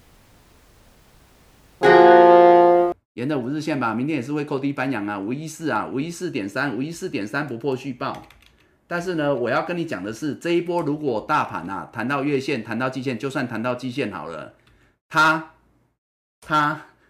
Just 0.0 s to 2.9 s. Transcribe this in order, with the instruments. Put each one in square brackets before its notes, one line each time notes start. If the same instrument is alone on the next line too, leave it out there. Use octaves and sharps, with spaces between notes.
[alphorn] F3 [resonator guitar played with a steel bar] A#3 F#4 G#4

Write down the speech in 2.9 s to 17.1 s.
沿着五日线吧，明天也是会扣低翻阳啊，五一四啊，五一四点三，五一四点三不破续报。但是呢，我要跟你讲的是，这一波如果大盘啊谈到月线，谈到季线，就算谈到季线好了，他他